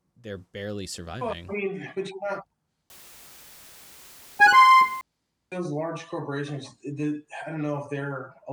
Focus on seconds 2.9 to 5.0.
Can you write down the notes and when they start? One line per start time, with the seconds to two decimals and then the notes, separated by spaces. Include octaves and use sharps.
4.41 G#5
4.47 F#6
4.53 C6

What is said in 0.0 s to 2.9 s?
they're barely surviving. Well, I mean, but you know,